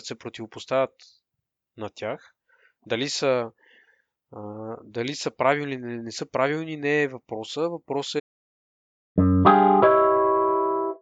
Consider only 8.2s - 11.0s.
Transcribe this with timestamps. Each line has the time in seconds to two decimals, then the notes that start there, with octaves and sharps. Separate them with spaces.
9.18 F#2
9.45 G3 D4 F4 G4 G#4
9.82 E4 G4 B4 C#5 D#5 E5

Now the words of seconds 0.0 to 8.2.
се противопоставят на тях. Дали са, дали са правилни или не, са правилни, не е въпроса. Въпросът